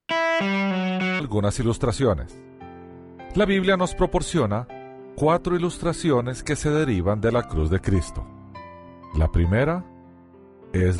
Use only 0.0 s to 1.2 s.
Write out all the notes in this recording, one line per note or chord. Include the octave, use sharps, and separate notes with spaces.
E4
G3
F#3
F#3